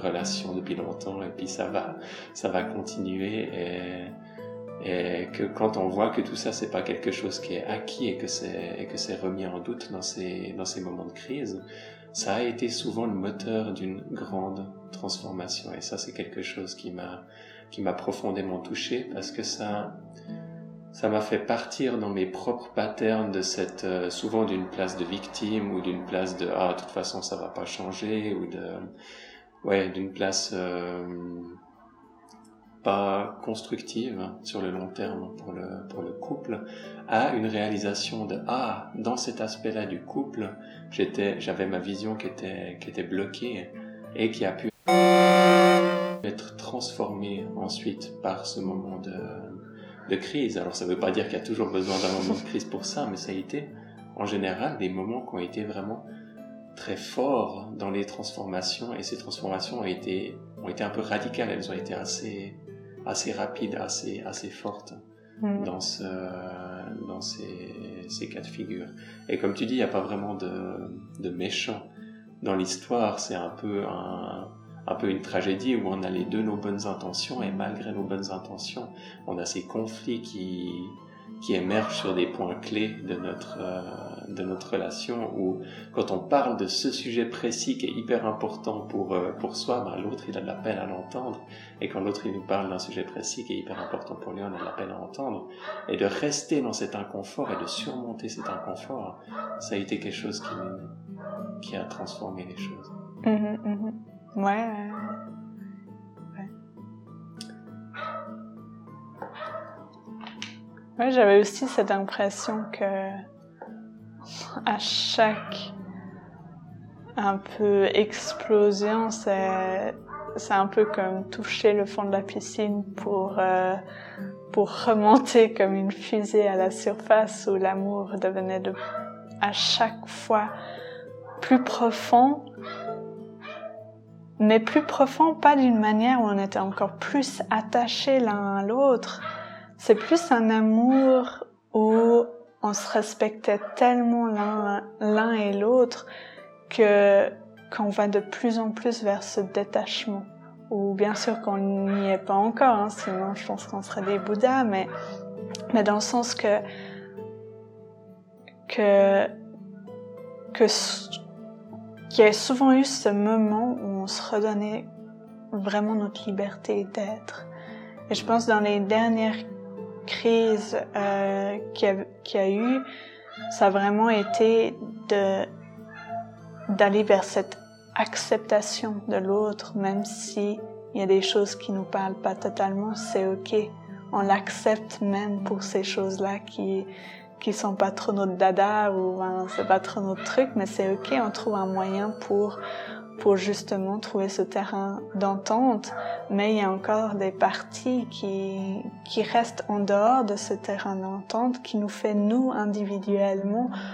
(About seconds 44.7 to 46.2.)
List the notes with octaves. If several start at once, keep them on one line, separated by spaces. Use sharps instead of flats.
F3 F#3 F4 D5 F#5